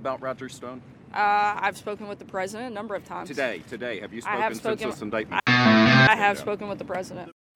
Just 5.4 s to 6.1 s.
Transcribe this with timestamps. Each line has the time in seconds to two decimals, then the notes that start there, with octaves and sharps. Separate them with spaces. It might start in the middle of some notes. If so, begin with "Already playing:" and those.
5.48 B2
5.65 A2
5.87 B2
5.92 C3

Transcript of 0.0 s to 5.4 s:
about Roger Stone? Uh, I've spoken with the president a number of times. Today, today, have you spoken, I have spoken since this indictment?